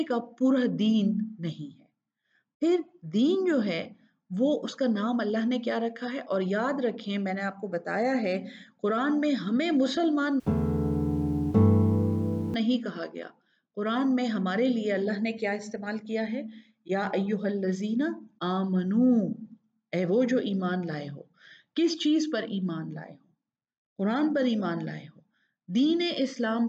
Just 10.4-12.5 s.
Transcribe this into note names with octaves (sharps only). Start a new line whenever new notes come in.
E2 D3 A3
G2 E3 A3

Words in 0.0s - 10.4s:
کا پورا دین نہیں ہے۔ پھر دین جو ہے، وہ اس کا نام اللہ نے کیا رکھا ہے؟ اور یاد رکھیں، میں نے آپ کو بتایا ہے، قرآن میں ہمیں مسلمان